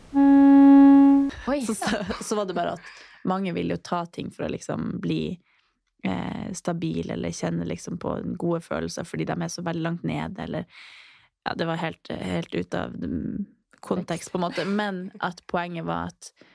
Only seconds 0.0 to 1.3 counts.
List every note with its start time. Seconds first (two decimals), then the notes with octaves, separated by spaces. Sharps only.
0.15 C#4